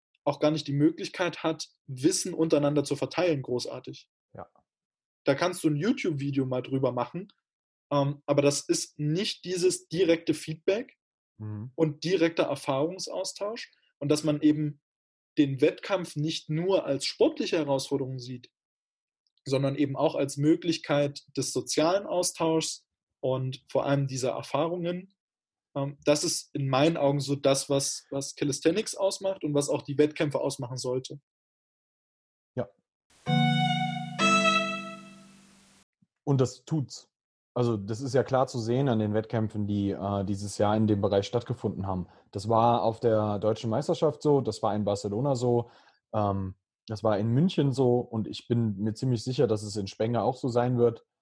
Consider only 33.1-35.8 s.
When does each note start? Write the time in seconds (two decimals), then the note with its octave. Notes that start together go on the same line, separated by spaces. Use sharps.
33.27 D3 F3 A#3 F#5
34.18 G3 B3 E4 A4 E5